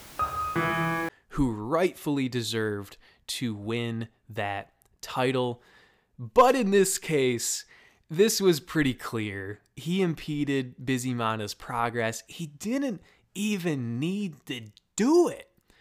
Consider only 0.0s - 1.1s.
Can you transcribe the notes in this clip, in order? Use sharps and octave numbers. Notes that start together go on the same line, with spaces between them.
D#6
E3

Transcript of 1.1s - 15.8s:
who rightfully deserved to win that title. But in this case, this was pretty clear. He impeded Bizimana's progress. He didn't even need to do it